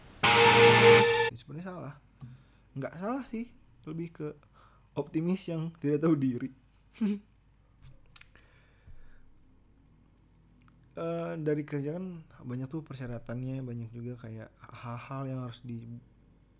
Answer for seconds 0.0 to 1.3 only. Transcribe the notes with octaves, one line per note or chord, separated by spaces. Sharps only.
A#2 G#3 A#4 A5